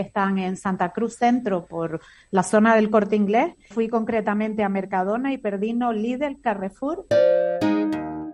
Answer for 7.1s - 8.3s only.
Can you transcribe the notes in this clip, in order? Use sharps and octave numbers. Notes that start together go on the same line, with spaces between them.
F3 D5
G#3 D#4
D#2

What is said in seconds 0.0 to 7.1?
están en Santa Cruz Centro, por la zona del Corte Inglés. Fui concretamente a Mercadona y Perdino, Lidl, Carrefour